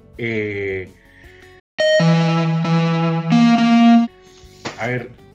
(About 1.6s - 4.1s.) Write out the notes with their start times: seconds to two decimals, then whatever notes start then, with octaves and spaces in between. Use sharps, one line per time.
1.80 D#5
2.00 E3
2.65 E3
3.32 A#3
3.58 A#3